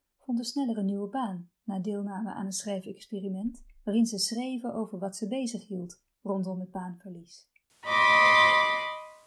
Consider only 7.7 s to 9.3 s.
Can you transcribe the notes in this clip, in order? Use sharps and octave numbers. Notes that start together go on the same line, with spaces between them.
D#5 B5 C6 D6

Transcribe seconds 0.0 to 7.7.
vonden sneller een nieuwe baan na deelname aan een schrijfexperiment waarin ze schreven over wat ze bezighield rondom het baanverlies.